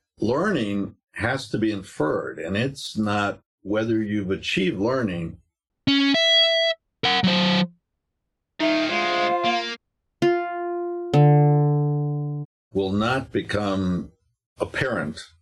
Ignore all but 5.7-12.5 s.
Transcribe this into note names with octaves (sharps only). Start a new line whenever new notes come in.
C#4
E5
A#4 F#5
F#3 C5
D#3 D#4 F4 E5
D2 G#3 F4 C5 F5
A#3
F4
D3